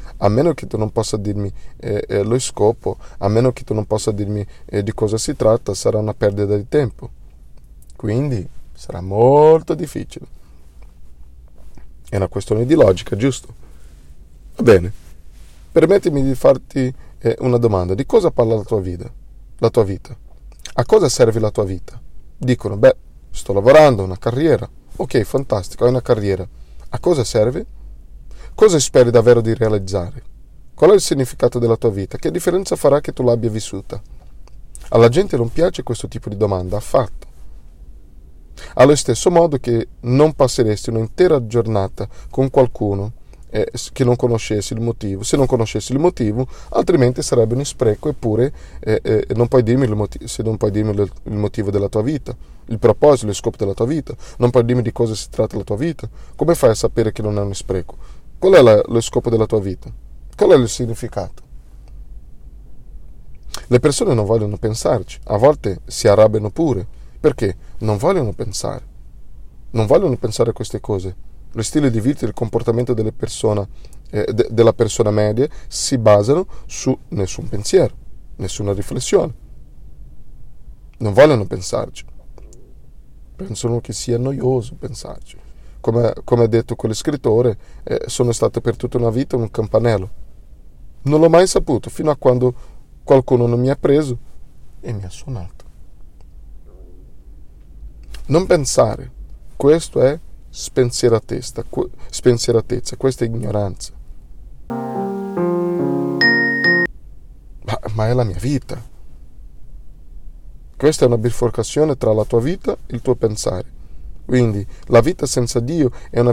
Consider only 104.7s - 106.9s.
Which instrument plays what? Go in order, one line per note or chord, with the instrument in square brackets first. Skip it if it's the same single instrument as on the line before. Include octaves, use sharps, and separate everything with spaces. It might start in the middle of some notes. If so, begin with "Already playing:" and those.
Already playing: [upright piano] C3 A#3
G3
F3
C#3
[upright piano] A#3 [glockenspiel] A#6
[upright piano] F3 [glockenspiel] A#6